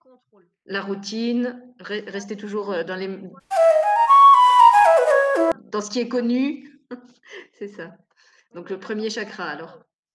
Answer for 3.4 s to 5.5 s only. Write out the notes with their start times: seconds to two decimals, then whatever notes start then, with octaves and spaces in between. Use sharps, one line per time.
3.51 G5
3.57 E5
3.71 D#5
3.83 G#5
3.96 A#5
4.08 C#6
4.34 B5
4.60 A#5
4.72 G#5
4.86 E5
4.98 B4
5.06 D#5
5.11 C#5
5.36 E4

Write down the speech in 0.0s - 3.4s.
la routine, rester toujours euh, dans, les,